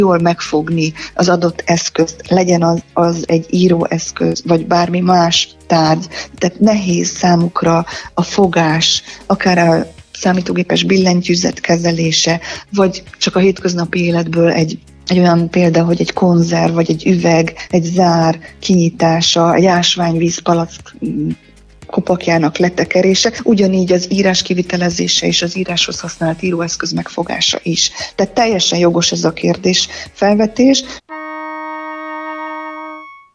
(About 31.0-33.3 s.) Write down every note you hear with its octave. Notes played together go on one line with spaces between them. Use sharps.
D#4 A#5 C#6